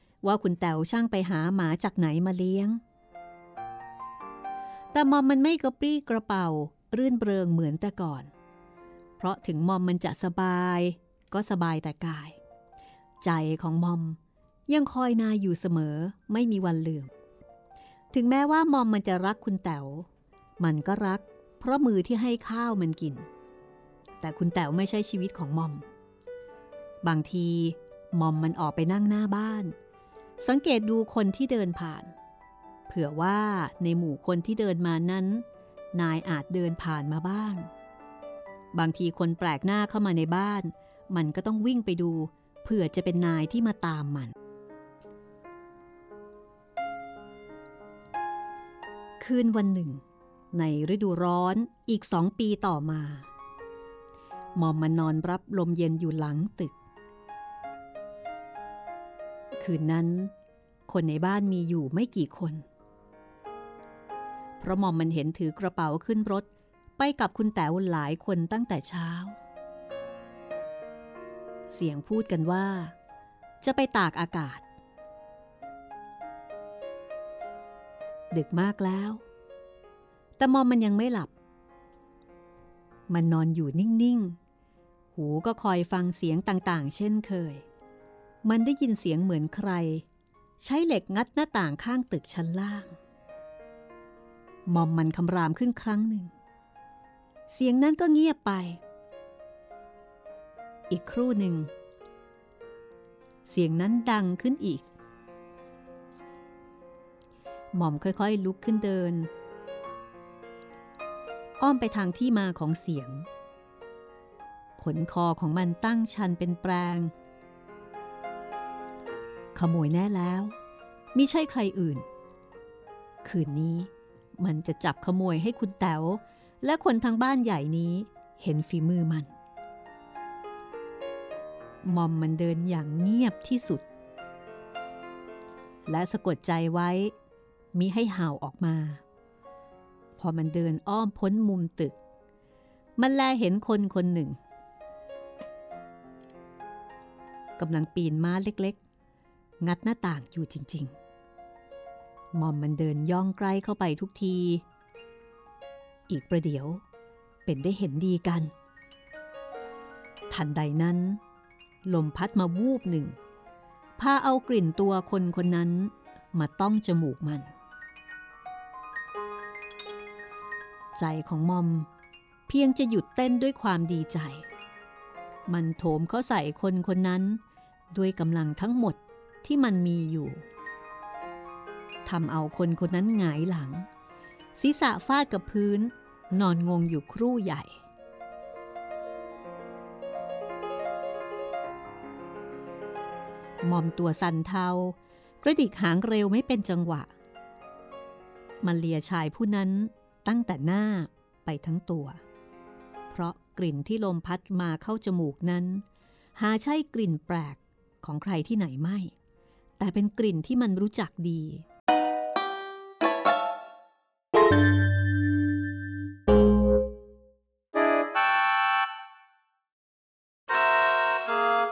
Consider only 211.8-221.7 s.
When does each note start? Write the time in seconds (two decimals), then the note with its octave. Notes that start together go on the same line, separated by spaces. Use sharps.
211.88 D#4 B4 F#5
212.36 G4
213.01 E4 B4 C#5 A5
213.25 C#5 E5 F5 G#5 A5
214.34 F4 G#4 A4 E5 C6 A#6
214.50 G2 D4 G6 A6
216.27 B1 G#3 G#4 C5
217.75 D4 E4 G#4 D5 D#5
218.15 G5 A5 C#6 E6 F#6
220.49 F#4 A#4 C5 E5 A#5
221.27 A#3 G#4 F5